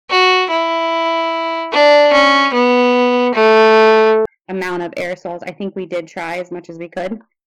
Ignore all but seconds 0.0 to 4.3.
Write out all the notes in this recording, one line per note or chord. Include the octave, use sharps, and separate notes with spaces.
F#4
E4
D4
C#4
B3
A3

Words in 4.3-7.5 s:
amount of aerosols, I think we did try as much as we could